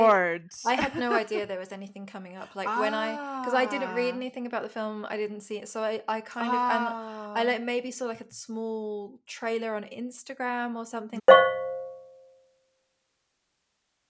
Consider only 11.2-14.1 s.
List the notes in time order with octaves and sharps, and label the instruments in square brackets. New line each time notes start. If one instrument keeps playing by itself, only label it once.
[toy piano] C5 D#5 F5 C#6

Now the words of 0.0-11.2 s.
bored. I had no idea there was anything coming up. Like when I because I didn't read Ah. anything about the film, I didn't see it. So I, I kind of and I Ah. like maybe saw like a small trailer on Instagram or something